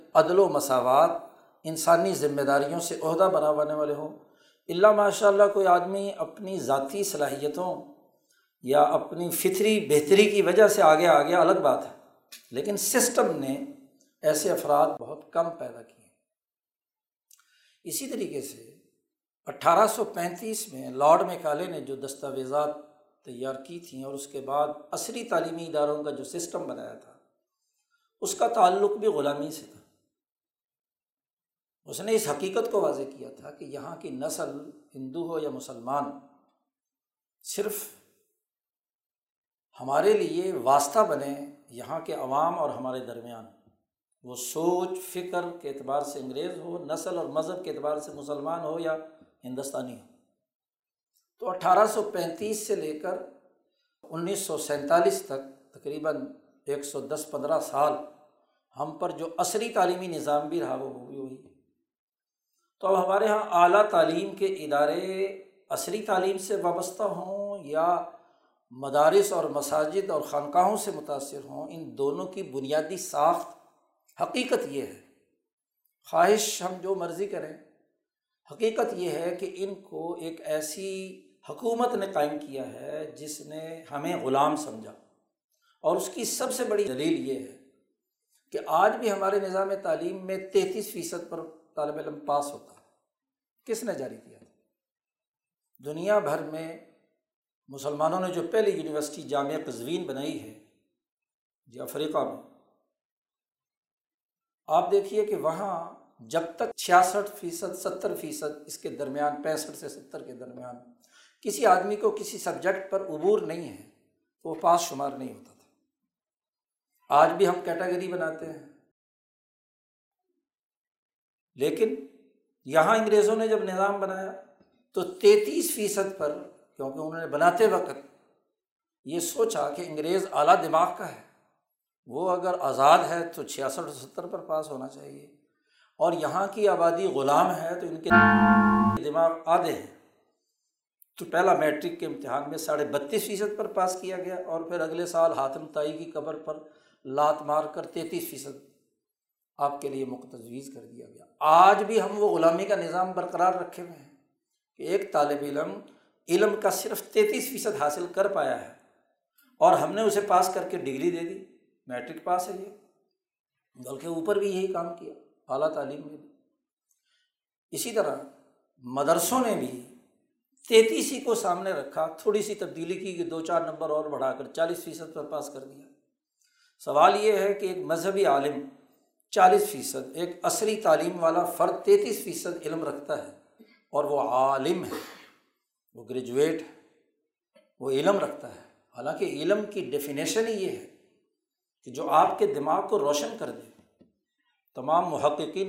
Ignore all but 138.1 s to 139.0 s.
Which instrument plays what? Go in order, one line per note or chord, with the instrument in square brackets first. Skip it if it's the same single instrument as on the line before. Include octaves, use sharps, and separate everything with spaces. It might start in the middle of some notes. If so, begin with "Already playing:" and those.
Already playing: [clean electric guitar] G#2 A3 F4 F5